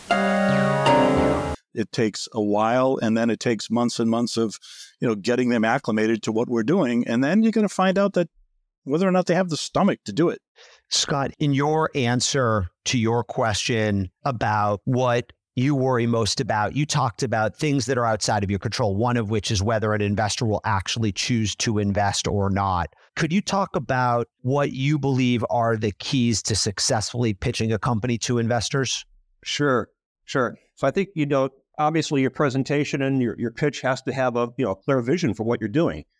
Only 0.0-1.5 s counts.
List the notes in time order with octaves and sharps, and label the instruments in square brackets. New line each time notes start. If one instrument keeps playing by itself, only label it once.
[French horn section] G3 [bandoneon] C#5 D#5 F#5 [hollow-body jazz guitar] F5
[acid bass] C#3
[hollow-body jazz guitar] C#2 D3 A#5 [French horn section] F3 G3 C4
[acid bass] D#2 [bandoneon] C#4